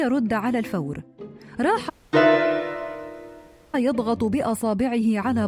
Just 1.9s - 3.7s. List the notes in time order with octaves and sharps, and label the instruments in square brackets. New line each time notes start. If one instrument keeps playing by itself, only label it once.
[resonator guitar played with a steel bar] D#4 F4 A#4 B4 D5 E5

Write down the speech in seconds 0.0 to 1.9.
يرد على الفور، راح